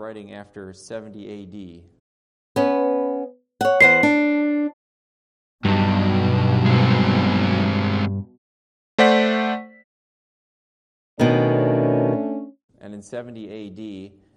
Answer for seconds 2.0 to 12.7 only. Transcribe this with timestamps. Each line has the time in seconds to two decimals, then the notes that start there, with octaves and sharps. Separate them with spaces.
2.56 B3 C#4
3.61 C#5 F#5
3.81 E2 C5 F#5 C7
4.03 D4
5.65 G2 B2 F#3 D#4
6.66 G#3 C4
8.98 A3 C5 D5 F#5 B6
11.20 B2 D#3 A3 C#4 D4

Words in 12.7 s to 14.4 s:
And in 70 AD,